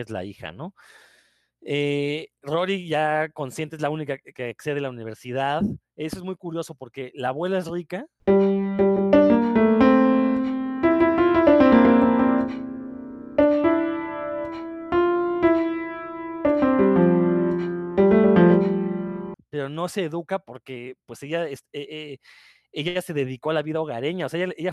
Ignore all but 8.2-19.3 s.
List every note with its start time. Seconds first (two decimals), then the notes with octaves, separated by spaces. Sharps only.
8.27 G3
8.79 G3
8.96 G3
9.13 D4
9.30 A#3
9.56 A3
9.81 C4
10.83 E4
11.00 E4
11.18 F4
11.34 E4
11.47 D4
11.60 C4
11.72 A#3
11.85 A#3
12.02 C4
12.19 C4
13.38 D4
13.64 E4
14.92 F4
15.43 E4
16.45 D4
16.62 C4
16.79 G3
16.96 F3
17.98 G3
18.11 A3
18.24 G3
18.36 F3
18.50 G3